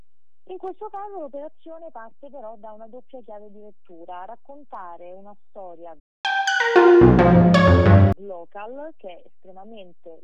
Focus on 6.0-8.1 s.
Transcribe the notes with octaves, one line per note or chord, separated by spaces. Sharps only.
G5
F#6
A#4
F4
B1
F3
G#2
C#5
F2
G2